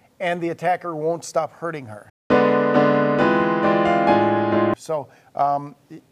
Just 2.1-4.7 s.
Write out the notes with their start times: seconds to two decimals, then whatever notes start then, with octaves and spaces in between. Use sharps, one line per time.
2.30 D3 G#3 B3 D4 B4
2.74 D3 G#3 B3 D4
3.18 E3 G#3 C4 F4 B4
3.63 E3 G#3 C4 F4 D5
3.85 F5
4.07 A2 G#3 D4 F4 G#5
4.52 A2 G#3 D4 F4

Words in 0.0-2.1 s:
and the attacker won't stop hurting her.